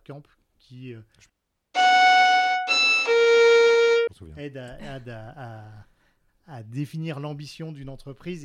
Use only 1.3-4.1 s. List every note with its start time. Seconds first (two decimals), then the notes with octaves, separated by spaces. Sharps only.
1.76 F#5
2.69 E6
3.07 A#4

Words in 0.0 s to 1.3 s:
Camp qui euh,